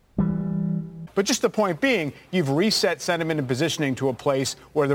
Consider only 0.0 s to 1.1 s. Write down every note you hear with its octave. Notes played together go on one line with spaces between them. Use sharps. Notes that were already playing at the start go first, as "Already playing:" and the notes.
E3 G3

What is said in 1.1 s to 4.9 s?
But just the point being, you've reset sentiment and positioning to a place where the